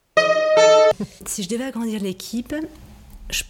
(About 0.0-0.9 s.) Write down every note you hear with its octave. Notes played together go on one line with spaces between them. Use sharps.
D#5
A4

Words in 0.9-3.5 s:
si je devais agrandir l'équipe, je